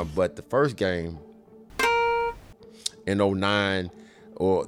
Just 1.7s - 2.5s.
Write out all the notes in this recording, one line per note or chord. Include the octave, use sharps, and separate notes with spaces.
C5
A#4